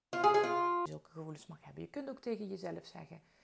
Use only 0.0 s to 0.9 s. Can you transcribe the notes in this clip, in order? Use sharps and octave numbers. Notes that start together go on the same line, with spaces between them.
F4
G#4
G#4
F4